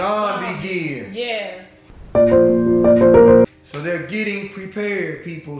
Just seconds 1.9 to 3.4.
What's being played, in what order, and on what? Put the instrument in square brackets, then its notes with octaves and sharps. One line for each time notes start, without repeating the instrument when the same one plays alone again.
[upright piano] A#2 D5
F3 C5
A#2
F3
A#2 D5
F3 C5
A#4
A#2
C5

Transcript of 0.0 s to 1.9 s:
zombie uh, gear. yes